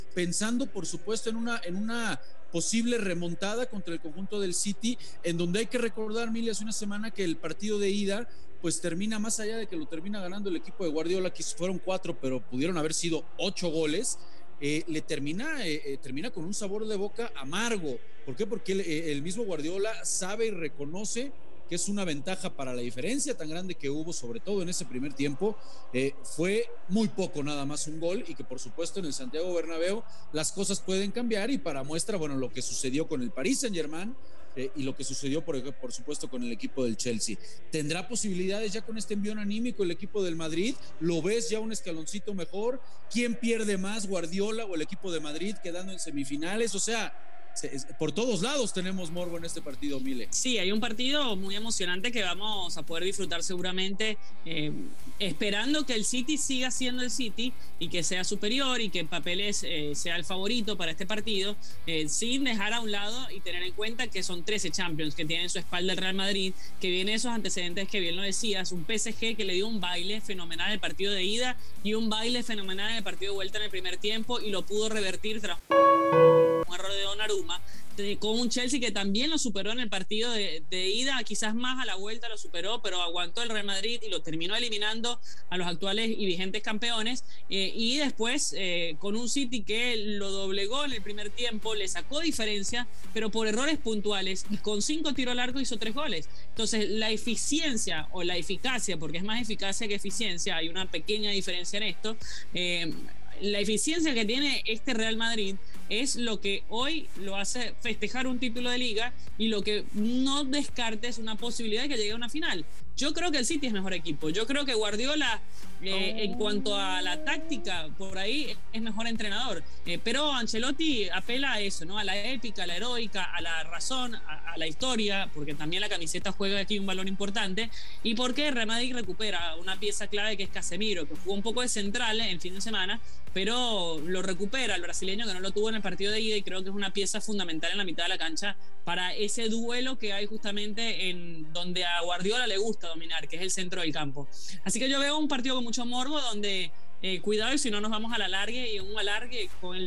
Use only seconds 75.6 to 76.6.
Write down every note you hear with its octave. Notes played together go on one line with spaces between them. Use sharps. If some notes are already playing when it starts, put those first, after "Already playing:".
E4 C#5
D#3 B4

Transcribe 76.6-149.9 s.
un error de Donnarumma con un Chelsea que también lo superó en el partido de, ida, quizás más a la vuelta lo superó, pero aguantó el Real Madrid y lo terminó eliminando a los actuales y vigentes campeones. Eh, y después eh, con un City que lo doblegó en el primer tiempo, le sacó diferencia, pero por errores puntuales y con cinco tiros largos hizo tres goles. Entonces la eficiencia o la eficacia, porque es más eficacia que eficiencia, hay una pequeña diferencia en esto. Eh, la eficiencia que tiene este Real Madrid es lo que hoy lo hace festejar un título de liga y lo que no descartes una posibilidad de que llegue a una final. Yo creo que el City es mejor equipo. Yo creo que Guardiola, eh, en cuanto a la táctica, por ahí es mejor entrenador. Eh, pero Ancelotti apela a eso, ¿no? A la épica, a la heroica, a la razón, a, la historia, porque también la camiseta juega aquí un valor importante. Y porque Real Madrid recupera una pieza clave que es Casemiro, que jugó un poco de central en fin de semana, pero lo recupera el brasileño que no lo tuvo en el partido de ida y creo que es una pieza fundamental en la mitad de la cancha para ese duelo que hay justamente en donde a Guardiola le gusta dominar, que es el centro del campo. Así que yo veo un partido con mucho morbo donde eh, cuidado y si no nos vamos a la largue y un alargue con el